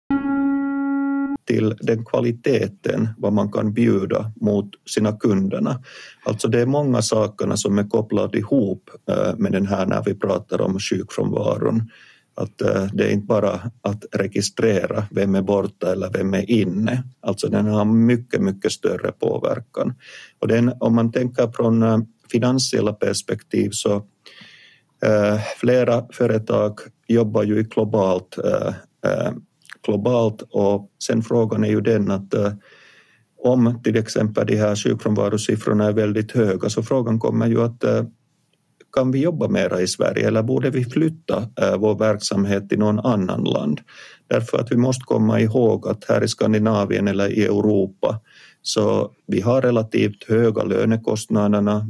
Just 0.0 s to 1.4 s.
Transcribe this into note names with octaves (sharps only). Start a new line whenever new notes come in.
C#4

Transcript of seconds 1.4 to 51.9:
till den kvaliteten vad man kan bjuda mot sina kunderna. Alltså det är många sakerna som är kopplade ihop eh, med den här när vi pratar om sjukfrånvaron. Att eh, det är inte bara att registrera vem är borta eller vem är inne. Alltså den har mycket, mycket större påverkan. Och den, om man tänker från eh, finansiella perspektiv så Eh, flera företag jobbar ju globalt, eh, eh, globalt och sen frågan är ju den att om till exempel de här sjukfrånvarosiffrorna är väldigt höga så frågan kommer ju att kan vi jobba mera i Sverige eller borde vi flytta vår verksamhet till någon annan land? Därför att vi måste komma ihåg att här i Skandinavien eller i Europa så vi har relativt höga lönekostnaderna,